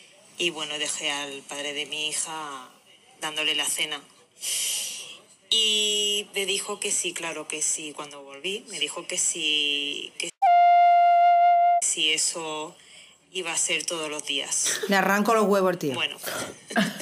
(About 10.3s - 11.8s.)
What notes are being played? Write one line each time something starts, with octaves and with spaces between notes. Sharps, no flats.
G5
F5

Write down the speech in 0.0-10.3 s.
y bueno dejé al padre de mi hija dándole la cena y me dijo que sí, claro que sí, cuando volví, me dijo que sí, que